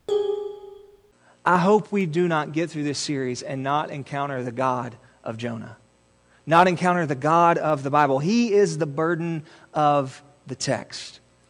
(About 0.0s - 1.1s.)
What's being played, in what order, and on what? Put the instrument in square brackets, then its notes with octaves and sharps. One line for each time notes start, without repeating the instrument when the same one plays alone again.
[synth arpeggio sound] G4 G#4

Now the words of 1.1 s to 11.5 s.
I hope we do not get through this series and not encounter the God of Jonah not encounter the God of the Bible. He is the burden of the text.